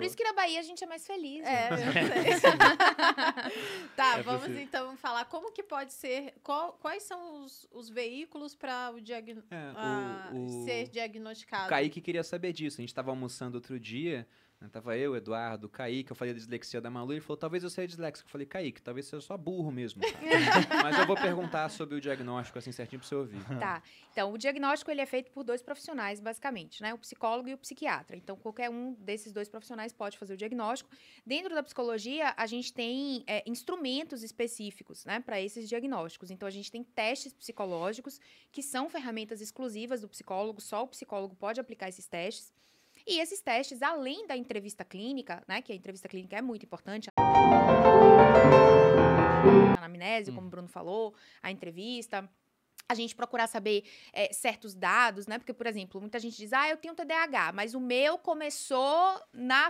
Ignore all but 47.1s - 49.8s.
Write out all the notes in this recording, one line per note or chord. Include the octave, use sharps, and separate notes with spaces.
A1 G5 A#5
G5 A#5
G2 F3 A#3
D5 F5
D2 C5 E5
A4 C5
C3 G3 A#3
G4
D2 A#4 D5
C5 E5
D3 A3
A4 C5
E1
E2 C3
E2
C3 G3 A#3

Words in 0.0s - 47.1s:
Por isso que na Bahia a gente é mais feliz. É, né? sei. tá, É vamos possível. então falar como que pode ser, qual- quais são os, os veículos para o, diagn- É, o- ah, o- ser diagnosticado. O Kaique queria saber disso. A gente tava almoçando outro dia, né, tava eu, Eduardo, o Kaique, eu falei da dislexia da Malu, ele falou, talvez eu seja disléxico. Eu falei, Kaique, talvez seja só burro mesmo. cara." Mas eu vou perguntar sobre o diagnóstico, assim, certinho pra você ouvir. Tá. Então, o diagnóstico ele é feito por dois profissionais, basicamente, né? O psicólogo e o psiquiatra. Então, qualquer um desses dois profissionais pode fazer o diagnóstico. Dentro da psicologia, a gente tem é, instrumentos específicos, né, para esses diagnósticos. Então, a gente tem testes psicológicos, que são ferramentas exclusivas do psicólogo, só o psicólogo pode aplicar esses testes. E esses testes, além da entrevista clínica, né, que a entrevista clínica é muito importante,